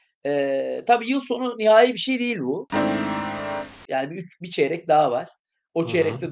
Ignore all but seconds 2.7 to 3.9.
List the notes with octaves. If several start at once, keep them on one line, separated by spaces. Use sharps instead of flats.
G#2 D#3 A3 C4 D4 E4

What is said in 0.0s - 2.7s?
E, tabii yıl sonu nihai bir şey değil bu.